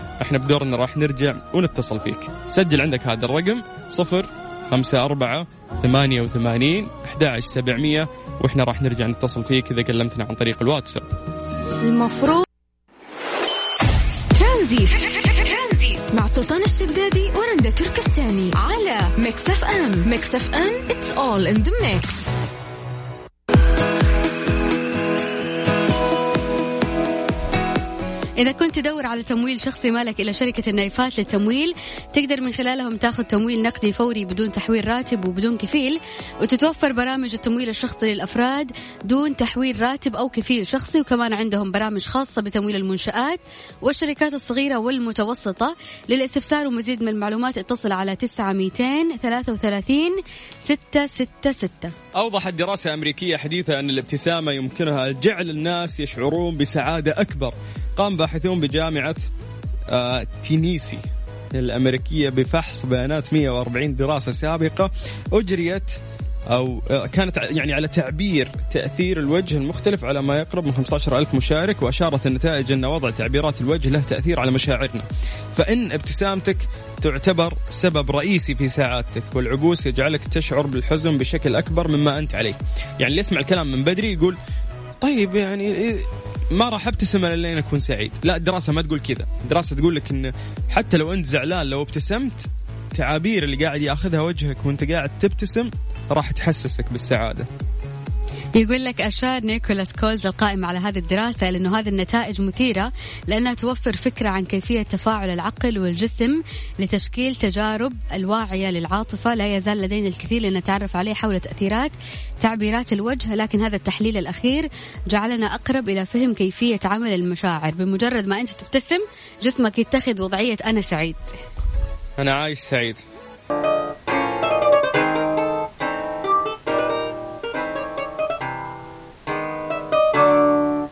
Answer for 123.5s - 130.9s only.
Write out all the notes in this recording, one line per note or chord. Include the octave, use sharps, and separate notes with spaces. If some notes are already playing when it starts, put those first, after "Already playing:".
Already playing: D3 F3 G#3
D#5
A2 F3 A#3 C#4
E5
D#5
D5
C#5
C5
D#3 G#3 C4 D#4 B4
A#4
A4
E3 A3 C4 D#4
G4
A4
A#2 G3 C4 D#4 A#4
B4
A#4
A#4
E3 A3 C4 D#4 B4
C#5
C#5
D#5
E5
C3 E3
D#3 G#3 B3
E5
D#5
D3 F#3 A3 D4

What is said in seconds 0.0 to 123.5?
إحنا بدورنا راح نرجع ونتصل فيك. سجل عندك هذا الرقم صفر خمسة أربعة ثمانية وثمانين أحد سبعمية وإحنا راح نرجع نتصل فيك إذا كلمتنا عن طريق الواتساب. المفروض ترانزيت مع سلطان الشدادي ورندا تركستاني على Mix FM. Mix FM it's all in the mix. إذا كنت تدور على تمويل شخصي مالك إلى شركة النايفات للتمويل تقدر من خلالهم تاخذ تمويل نقدي فوري بدون تحويل راتب وبدون كفيل وتتوفر برامج التمويل الشخصي للأفراد دون تحويل راتب أو كفيل شخصي وكمان عندهم برامج خاصة بتمويل المنشآت والشركات الصغيرة والمتوسطة للاستفسار ومزيد من المعلومات اتصل على 900 33 666 أوضحت دراسة أمريكية حديثة أن الابتسامة يمكنها جعل الناس يشعرون بسعادة أكبر. قام باحثون بجامعة آه تينيسي الأمريكية بفحص بيانات 140 دراسة سابقة أجريت آه، كانت يعني على تعبير تأثير الوجه المختلف على ما يقرب من 15 ألف مشارك وأشارت النتائج أن وضع تعبيرات الوجه له تأثير على مشاعرنا. فإن ابتسامتك تعتبر سبب رئيسي في سعادتك والعبوس يجعلك تشعر بالحزن بشكل أكبر مما أنت عليه. يعني اللي يسمع الكلام من بدري يقول طيب يعني ما راح ابتسم إلا لين أكون سعيد. لا الدراسة ما تقول كذا. الدراسة تقول لك انه حتى لو أنت زعلان لو ابتسمت تعابير اللي قاعد ياخذها وجهك وأنت قاعد تبتسم راح تحسسك بالسعادة. يقول لك أشار نيكولاس كولز القائم على هذه الدراسة لأنه هذه النتائج مثيرة لأنها توفر فكرة عن كيفية تفاعل العقل والجسم لتشكيل تجارب الواعية للعاطفة. لا يزال لدينا الكثير لنتعرف عليه حول تأثيرات تعبيرات الوجه لكن هذا التحليل الأخير جعلنا أقرب إلى فهم كيفية عمل المشاعر. بمجرد ما أنت تبتسم جسمك يتخذ وضعية أنا سعيد. أنا عايش سعيد.